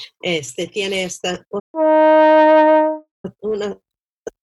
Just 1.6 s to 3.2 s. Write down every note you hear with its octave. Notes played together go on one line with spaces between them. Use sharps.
D#4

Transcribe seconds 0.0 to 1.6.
Este tiene esta,